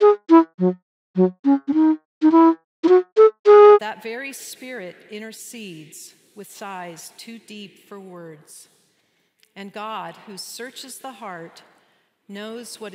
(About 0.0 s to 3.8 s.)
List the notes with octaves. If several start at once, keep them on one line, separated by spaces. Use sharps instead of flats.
G#4
E4
F#3
F#3
C#4
C#4
D#4
D#4
E4
E4
F#4
A4
G#4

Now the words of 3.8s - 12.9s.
that very Spirit intercedes with sighs too deep for words. And God, who searches the heart, knows what